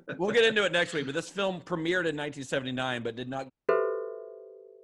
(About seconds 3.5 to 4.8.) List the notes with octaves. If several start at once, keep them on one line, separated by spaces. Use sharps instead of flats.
F#4 G4 A4 B4 C5 E5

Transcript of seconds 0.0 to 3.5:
We'll get into it next week, but this film premiered in 1979 but did not